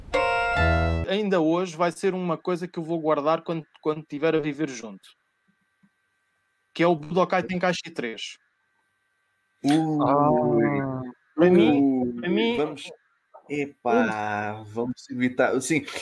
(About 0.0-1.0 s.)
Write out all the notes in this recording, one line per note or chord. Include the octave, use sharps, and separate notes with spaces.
A#4 C5 C#5 F5 E7
E2 E5 A5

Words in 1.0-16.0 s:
ainda hoje vai ser uma coisa que eu vou guardar quando, quando estiver a viver junto. Que é o Budokai Tenkaichi 3. Uh, Ah, Para mim, uh, para mim- vamos. Epá, vamos evitar. Sim,